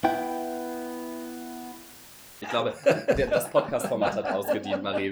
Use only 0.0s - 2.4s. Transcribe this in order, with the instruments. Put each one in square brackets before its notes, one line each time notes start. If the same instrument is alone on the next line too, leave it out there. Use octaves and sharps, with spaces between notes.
[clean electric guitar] B3 E4 G5